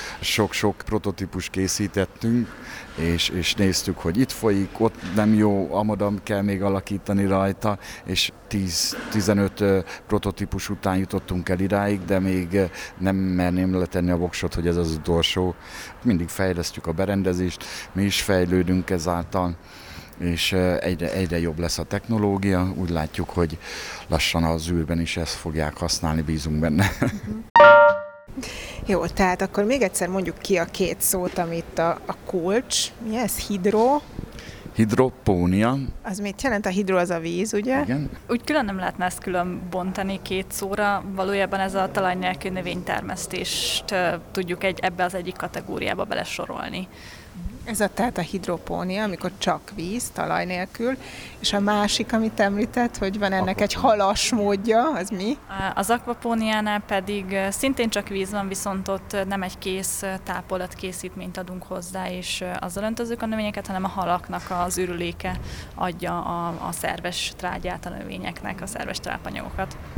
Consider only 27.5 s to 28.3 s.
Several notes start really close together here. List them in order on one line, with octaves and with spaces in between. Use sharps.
A#5 D5 F6